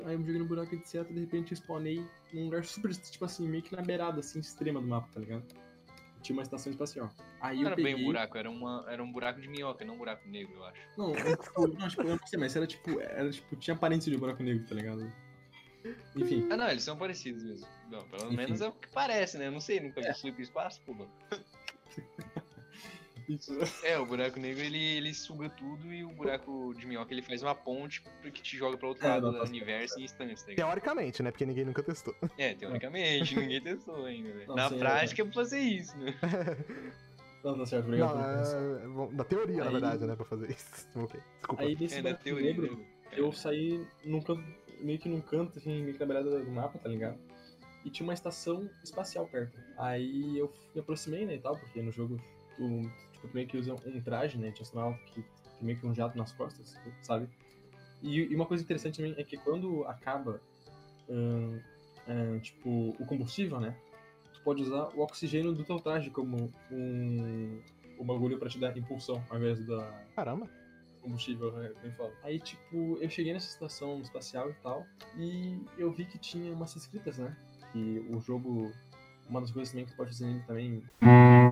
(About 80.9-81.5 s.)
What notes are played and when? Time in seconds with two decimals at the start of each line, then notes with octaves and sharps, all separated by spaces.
81.03 B2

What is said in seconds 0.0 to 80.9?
aí eu me joguei no buraco, etc. De repente eu spawnei num lugar super, tipo assim, meio que na beirada, assim, extrema do mapa, tá ligado? Tinha uma estação espacial. Aí Não eu era peguei... bem um buraco, era, uma, era um buraco de minhoca, não um buraco negro, eu acho. Não, é, tipo, não, tipo, eu não sei, mas era tipo, era tipo, tinha aparência de buraco negro, tá ligado? Enfim. Ah, não, eles são parecidos mesmo. Não, pelo Enfim. menos é o que parece, né? Eu não sei, nunca vi flip espaço, pô, É, o buraco negro ele, ele suga tudo e o buraco de minhoca ele faz uma ponte que te joga pra outro É, lado não, do tá universo em instantes, tá ligado? Teoricamente, né? Porque ninguém nunca testou. É, teoricamente, ninguém testou ainda, né? Não, Na sim, é, prática é pra fazer isso, né? Não, tá certo, obrigado. Não, é, bom, na teoria, na Aí- verdade, né? Pra fazer isso. Ok, desculpa. Aí desse É, na buraco teoria. negro, né? eu saí num canto, meio que num canto, assim, meio que na beirada do mapa, tá ligado? E tinha uma estação espacial perto. Aí eu me aproximei, né, e tal, porque no jogo tu, tipo, meio que usa um traje, né, de astronauta, que tem meio que um jato nas costas, sabe? E, e uma coisa interessante também é que quando acaba, ahn, ahn, tipo, o combustível, né, tu pode usar o oxigênio do teu traje como um, um bagulho pra te dar impulsão, ao invés da, Caramba. combustível, é, bem foda. Aí, tipo, eu cheguei nessa estação espacial e tal, e eu vi que tinha umas escritas, né? Que o jogo, uma das coisas também que tu pode fazer também,